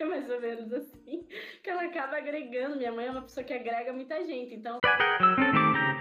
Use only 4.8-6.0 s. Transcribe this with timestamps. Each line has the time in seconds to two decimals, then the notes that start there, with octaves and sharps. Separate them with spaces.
4.84 B4 D5 F#5 G#5
5.00 G#4 A#4 F#5 G5
5.20 F#3 E6
5.38 C4 C#4 A4
5.53 D#3 A3 C4 G4 D6
5.73 C#3 G4 A#5 G6